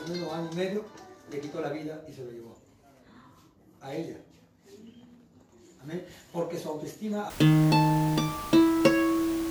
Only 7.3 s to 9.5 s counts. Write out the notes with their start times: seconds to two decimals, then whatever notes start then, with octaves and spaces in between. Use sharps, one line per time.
7.40 D#3
7.72 A5
8.18 D6
8.53 E4
8.85 C#5